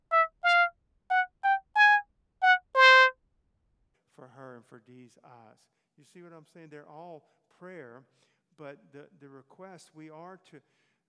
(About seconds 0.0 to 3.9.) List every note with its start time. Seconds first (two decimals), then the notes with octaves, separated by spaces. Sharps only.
0.12 E5
0.44 F5
1.11 F#5
1.44 G5
1.76 G#5
2.43 F#5
2.75 C5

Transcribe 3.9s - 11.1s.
for her and for Dee's eyes. You see what I'm saying? They're all prayer, but the, the request we are to,